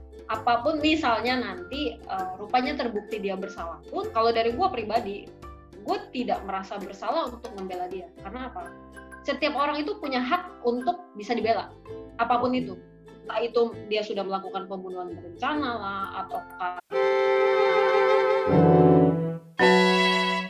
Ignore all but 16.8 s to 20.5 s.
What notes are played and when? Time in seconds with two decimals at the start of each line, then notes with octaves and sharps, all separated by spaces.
16.92 G4 A4 C5
18.48 F#2 D3 E3
19.59 F#3 F#4 B4 C#5 E5 A5 B5